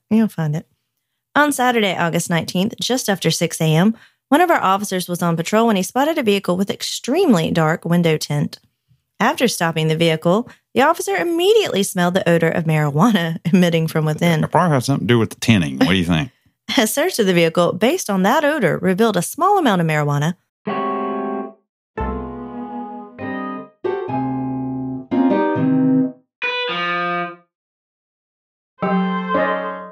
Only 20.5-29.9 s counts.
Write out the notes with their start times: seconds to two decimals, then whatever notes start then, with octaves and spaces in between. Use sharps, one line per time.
20.67 G#3 A3 C4 F#4 G4 C#5
21.97 C2 G#3 A3 B3 F4 A4
23.18 D3 G3 C4 D#5
23.84 F#4 G4 A4 C5 F#5
24.08 D2 C3 G#5
25.11 A#3 C4 C#4 F4 C#5 D#5
25.30 B3 D#4 G4 D5
25.55 C3 D#3 E3 C4
26.43 B4
26.69 F3
28.83 F#3 G4 A4 C5
29.34 C#4 D5 D#5